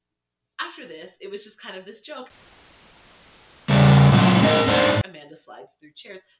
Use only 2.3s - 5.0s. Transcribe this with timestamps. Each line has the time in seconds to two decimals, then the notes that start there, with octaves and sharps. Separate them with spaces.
3.70 C#3 G3
4.12 A#2 F#3 G#3 C4 E4
4.43 C4 A#4 D#5
4.67 G#2 D4 C5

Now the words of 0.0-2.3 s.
after this, it was just kind of this joke.